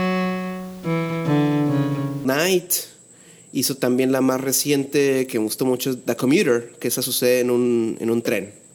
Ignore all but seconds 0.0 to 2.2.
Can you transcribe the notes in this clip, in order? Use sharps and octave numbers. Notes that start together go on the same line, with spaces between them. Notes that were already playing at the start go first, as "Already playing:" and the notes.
Already playing: F#3
E3
D3
C#3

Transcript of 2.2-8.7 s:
Knight. Hizo también la más reciente que me gustó mucho, The Commuter, que esa sucede en un, en un tren.